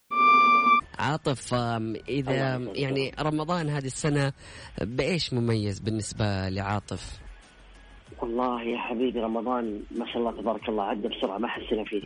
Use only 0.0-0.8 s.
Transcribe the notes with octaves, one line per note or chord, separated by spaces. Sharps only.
D6